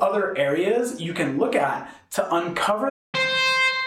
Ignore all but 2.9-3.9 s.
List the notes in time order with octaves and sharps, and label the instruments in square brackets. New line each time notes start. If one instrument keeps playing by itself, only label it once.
[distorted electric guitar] C5